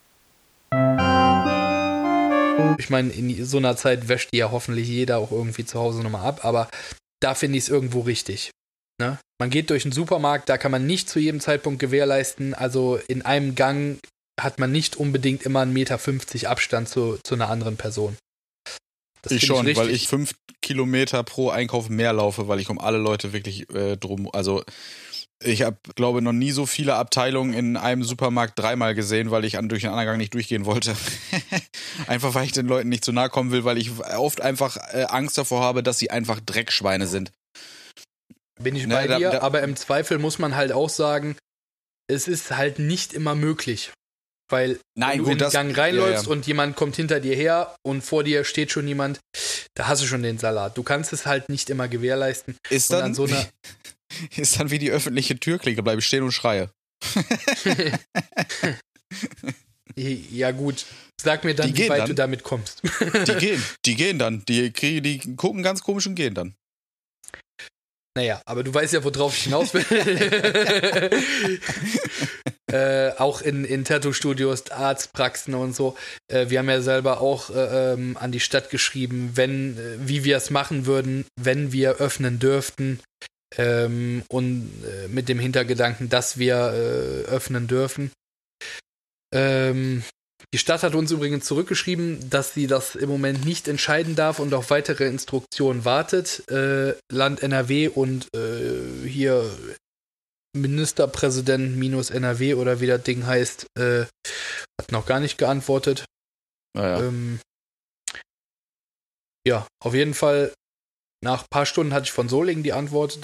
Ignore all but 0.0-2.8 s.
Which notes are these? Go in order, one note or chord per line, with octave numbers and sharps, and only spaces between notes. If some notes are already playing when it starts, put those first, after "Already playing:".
C3 E5
F#2 C4 G5 F6 G6
D4 D#6
F4 C6
C#5 D5
D#3 G#5